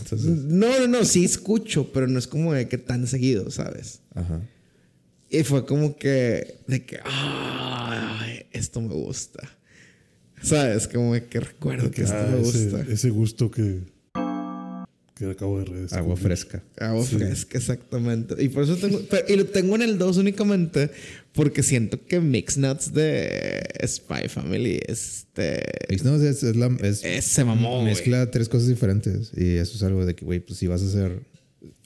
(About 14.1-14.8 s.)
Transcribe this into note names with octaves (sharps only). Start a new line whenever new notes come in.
F#3 B3 D4 D6